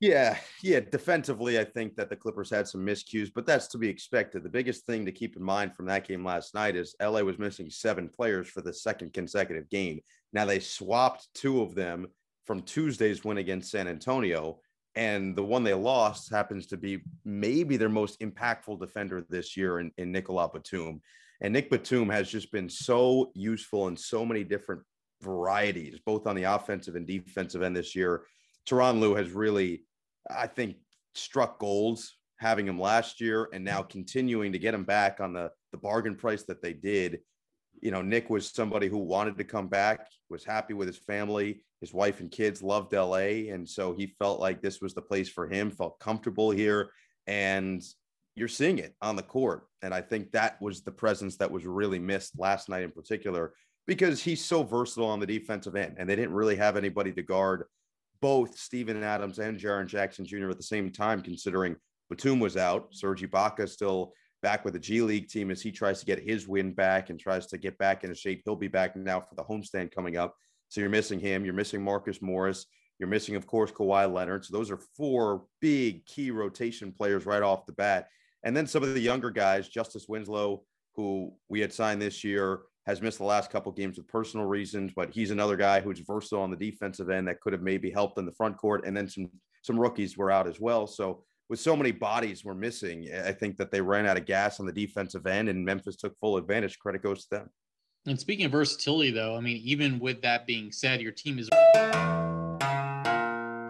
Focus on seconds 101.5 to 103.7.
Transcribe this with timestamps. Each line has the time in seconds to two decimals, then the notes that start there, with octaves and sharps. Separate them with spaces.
101.52 E5
101.74 A3
101.93 E2
102.61 C#3
103.05 A#2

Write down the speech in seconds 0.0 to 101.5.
Yeah, yeah. Defensively, I think that the Clippers had some miscues, but that's to be expected. The biggest thing to keep in mind from that game last night is LA was missing seven players for the second consecutive game. Now they swapped two of them from Tuesday's win against San Antonio. And the one they lost happens to be maybe their most impactful defender this year in, in Nicolas Batum. And Nick Batum has just been so useful in so many different varieties, both on the offensive and defensive end this year. Tyronn Lue has really, I think, struck golds having him last year and now continuing to get him back on the, the bargain price that they did. You know, Nick was somebody who wanted to come back, was happy with his family. His wife and kids loved LA. And so he felt like this was the place for him, felt comfortable here. And you're seeing it on the court. And I think that was the presence that was really missed last night in particular, because he's so versatile on the defensive end. And they didn't really have anybody to guard both Steven Adams and Jaren Jackson Jr. at the same time, considering Batum was out. Serge Ibaka still back with the G League team as he tries to get his win back and tries to get back into shape. He'll be back now for the homestand coming up. So you're missing him. You're missing Marcus Morris. You're missing, of course, Kawhi Leonard. So those are four big key rotation players right off the bat. And then some of the younger guys, Justice Winslow, who we had signed this year, has missed the last couple games with personal reasons, but he's another guy who's versatile on the defensive end that could have maybe helped in the front court. And then some some rookies were out as well. So with so many bodies were missing, I think that they ran out of gas on the defensive end, and Memphis took full advantage. Credit goes to them. And speaking of versatility, though, I mean, even with that being said, your team is